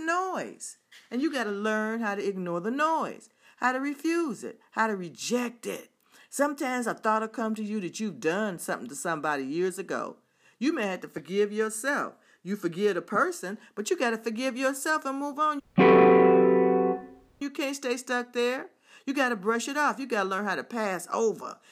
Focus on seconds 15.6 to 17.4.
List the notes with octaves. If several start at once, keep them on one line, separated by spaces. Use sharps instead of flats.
F#3 C4 F#4 G4 A4 B4